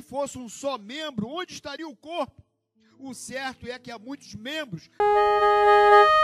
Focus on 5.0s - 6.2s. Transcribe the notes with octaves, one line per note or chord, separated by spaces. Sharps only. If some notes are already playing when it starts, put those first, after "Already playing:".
Already playing: G#4
D#5
G#4
D#5
D#5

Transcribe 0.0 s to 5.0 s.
fossem um só membro, onde estaria o corpo? O certo é que há muitos membros,